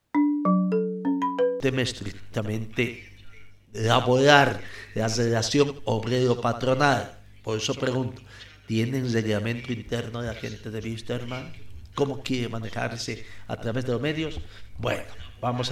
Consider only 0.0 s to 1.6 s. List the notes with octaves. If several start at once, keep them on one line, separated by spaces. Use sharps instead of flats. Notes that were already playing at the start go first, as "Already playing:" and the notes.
D4
F#3
A4
C#4
B5
B4